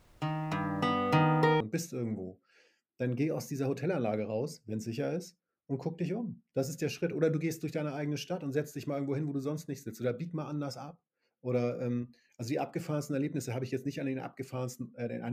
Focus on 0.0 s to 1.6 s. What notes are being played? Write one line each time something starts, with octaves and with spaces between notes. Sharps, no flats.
D#3
G2
B3
D#3
A#4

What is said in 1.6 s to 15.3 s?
und bist irgendwo, dann geh aus dieser Hotelanlage raus, wenn es sicher ist, und guck dich um. Das ist der Schritt. Oder du gehst durch deine eigene Stadt und setzt dich mal irgendwo hin, wo du sonst nicht sitzt. Oder bieg mal anders ab. Oder ähm, also die abgefahrensten Erlebnisse habe ich jetzt nicht an den abgefahrensten, äh, an